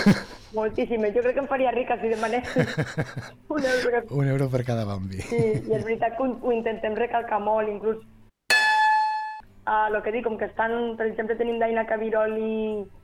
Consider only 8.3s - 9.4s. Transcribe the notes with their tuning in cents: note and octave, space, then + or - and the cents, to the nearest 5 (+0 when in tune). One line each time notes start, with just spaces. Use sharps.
A5 -30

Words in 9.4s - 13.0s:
uh, el que dic, com que estan, per exemple, tenim Daina Cabirol i,